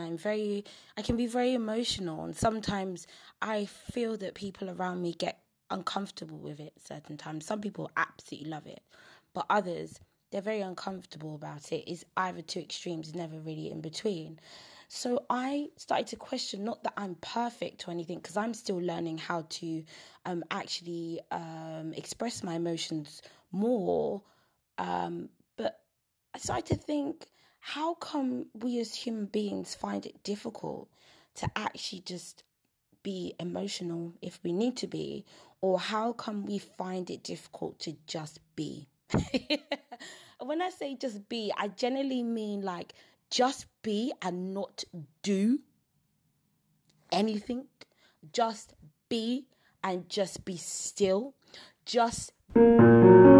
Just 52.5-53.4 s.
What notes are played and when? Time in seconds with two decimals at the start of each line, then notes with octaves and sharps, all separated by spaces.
52.56 A#3
52.79 A#2
53.02 F#3
53.24 C#4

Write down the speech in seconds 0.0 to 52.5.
I'm very, I can be very emotional, and sometimes I feel that people around me get uncomfortable with it certain times. Some people absolutely love it, but others they're very uncomfortable about it. It's either two extremes, never really in between. So I started to question not that I'm perfect or anything, because I'm still learning how to um, actually um, express my emotions more. Um, but I started to think, how come we as human beings find it difficult to actually just be emotional if we need to be? Or how come we find it difficult to just be? when I say just be, I generally mean like just be and not do anything. Just be and just be still. Just